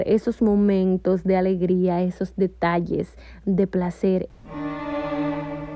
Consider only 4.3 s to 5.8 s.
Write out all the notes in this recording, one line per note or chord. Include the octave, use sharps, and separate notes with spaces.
D#3 D4